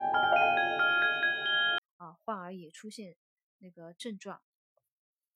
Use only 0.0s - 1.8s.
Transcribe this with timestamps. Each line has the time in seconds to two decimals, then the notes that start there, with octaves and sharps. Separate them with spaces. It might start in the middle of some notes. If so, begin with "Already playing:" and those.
Already playing: G5 G#5
0.14 G#5 F6
0.23 G5
0.32 F5
0.36 D#7
0.41 G5
0.57 G#6
0.79 F6
1.02 G#6
1.23 G#6
1.46 G7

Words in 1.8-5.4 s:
啊患儿也出现那个症状。